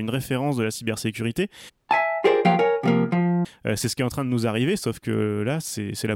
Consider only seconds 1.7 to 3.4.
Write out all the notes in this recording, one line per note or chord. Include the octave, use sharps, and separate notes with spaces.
E5 G#5 A5
F4 G4 G#4 A#4 C5 D5
F3 F#3 A#3 G4 F5 G5
A#4 C#5 G#5
C3 F3 A#3
F3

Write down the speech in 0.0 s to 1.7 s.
une référence de la cybersécurité.